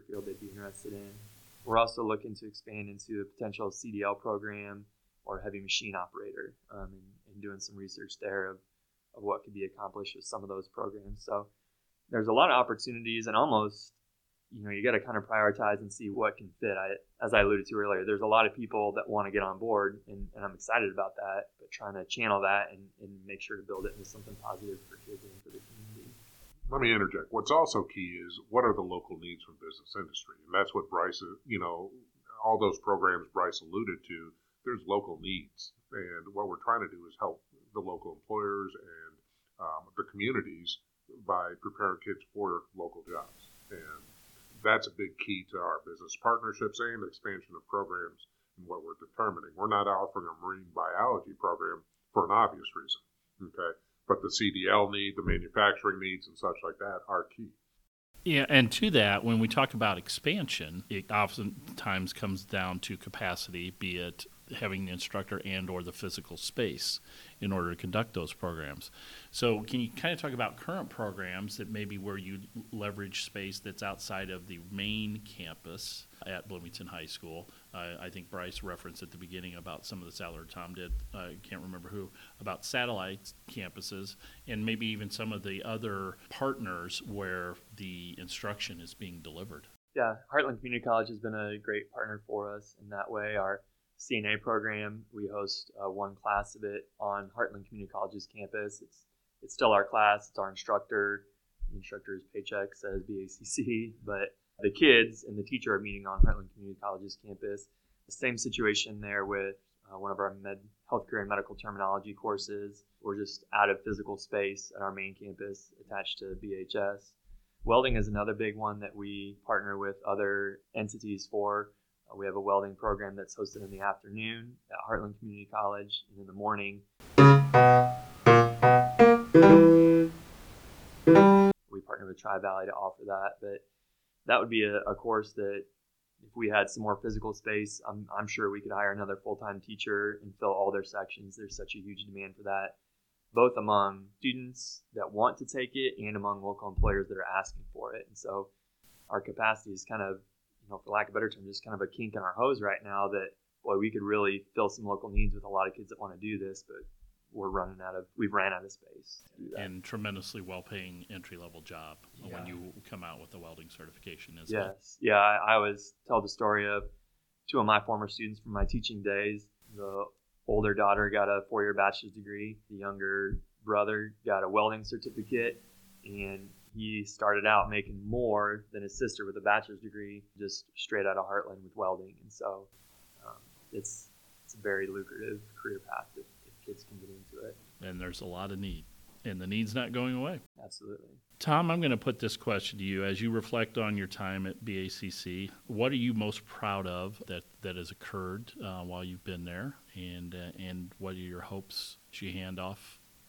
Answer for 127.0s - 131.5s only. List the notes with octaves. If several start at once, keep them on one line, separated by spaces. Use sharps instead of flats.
C#3
B2
A#2
B2
A#3
E3
G3
E3
E3
G3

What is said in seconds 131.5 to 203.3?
we partner with Tri Valley to offer that. But that would be a, a course that if we had some more physical space, I'm, I'm sure we could hire another full time teacher and fill all their sections. There's such a huge demand for that, both among students that want to take it and among local employers that are asking for it. And so our capacity is kind of, you know, for lack of a better term, just kind of a kink in our hose right now that boy, we could really fill some local needs with a lot of kids that want to do this, but we're running out of we've ran out of space and tremendously well paying entry level job yeah. when you come out with the welding certification is yes it? yeah I, I always tell the story of two of my former students from my teaching days the older daughter got a four year bachelor's degree the younger brother got a welding certificate and he started out making more than his sister with a bachelor's degree just straight out of heartland with welding and so um, it's it's a very lucrative career path if, if kids can get into it. And there's a lot of need, and the need's not going away. Absolutely. Tom, I'm going to put this question to you as you reflect on your time at BACC. What are you most proud of that, that has occurred uh, while you've been there, and uh, and what are your hopes as you hand off